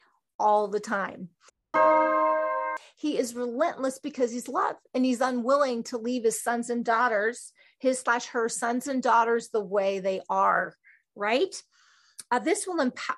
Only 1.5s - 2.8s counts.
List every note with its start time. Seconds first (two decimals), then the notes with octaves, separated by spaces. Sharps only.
1.74 D#4 C5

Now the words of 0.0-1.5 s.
all the time.